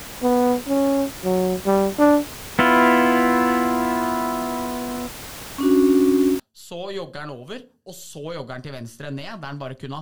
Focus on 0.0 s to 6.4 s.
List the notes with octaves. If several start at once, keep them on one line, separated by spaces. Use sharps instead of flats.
B3
C#4
F#3
G3
D4
B3 E4 F4
C#4 D4 F#4